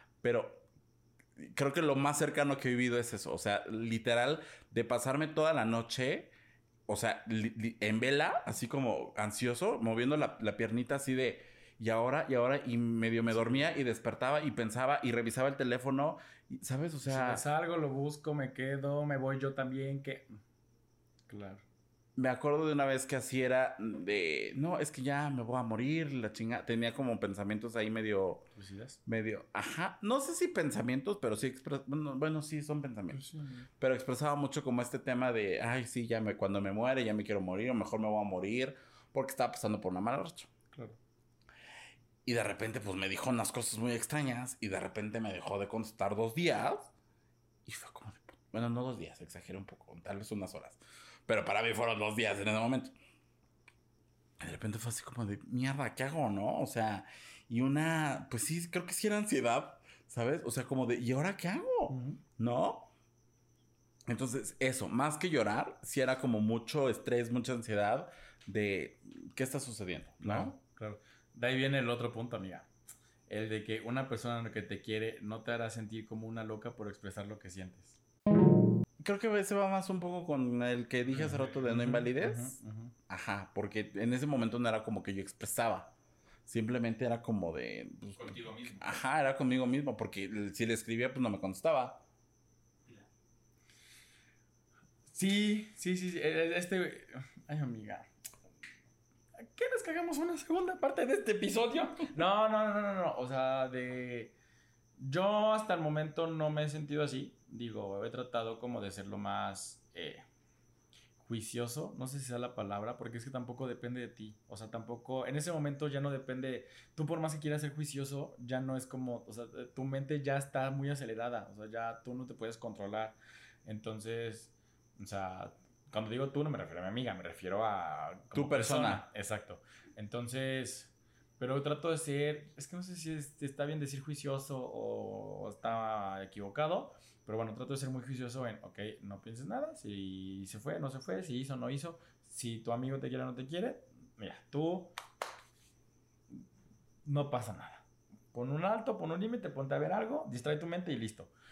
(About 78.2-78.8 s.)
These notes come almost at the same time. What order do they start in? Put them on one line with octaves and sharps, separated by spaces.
G#3 E3 A#2 F#3 D3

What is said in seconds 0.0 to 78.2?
pero creo que lo más cercano que he vivido es eso, o sea, literal, de pasarme toda la noche, o sea, en vela, así como ansioso, moviendo la, la piernita así de, y ahora, y ahora, y medio me dormía y despertaba y pensaba y revisaba el teléfono, ¿sabes? O Si sea, me salgo, lo busco, me quedo, me voy yo también, que... Claro. Me acuerdo de una vez que así era de, no, es que ya me voy a morir, la chinga, tenía como pensamientos ahí medio, ¿Suicidas? medio, ajá, no sé si pensamientos, pero sí, expres- bueno, bueno, sí, son pensamientos. Pero expresaba mucho como este tema de, ay, sí, ya me, cuando me muere, ya me quiero morir, o mejor me voy a morir, porque estaba pasando por una mala racha. Claro. Y de repente, pues me dijo unas cosas muy extrañas, y de repente me dejó de contestar dos días, y fue como de, bueno, no dos días, exageré un poco, tal vez unas horas, pero para mí fueron dos días en ese momento. Y de repente fue así como de, mierda, ¿qué hago, no? O sea, y una, pues sí, creo que sí era ansiedad, ¿sabes? O sea, como de, ¿y ahora qué hago? ¿No? Entonces, eso, más que llorar, sí era como mucho estrés, mucha ansiedad de qué está sucediendo, ¿no? Claro, claro. De ahí viene el otro punto, amiga. El de que una persona que te quiere no te hará sentir como una loca por expresar lo que sientes.